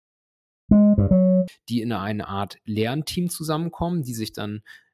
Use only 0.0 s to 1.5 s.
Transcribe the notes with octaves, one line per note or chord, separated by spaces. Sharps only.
G#3
G2
F#3